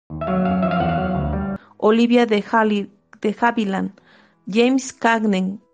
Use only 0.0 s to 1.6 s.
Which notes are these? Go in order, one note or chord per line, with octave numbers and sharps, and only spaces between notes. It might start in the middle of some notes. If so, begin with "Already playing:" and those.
D#2
E5
F#3 F5
F#2 F5
F3 E5
F5
E2 F#5
F5
F#3
D2
G3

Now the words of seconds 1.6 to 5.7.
Olivia de, de Havilland, James Cagney,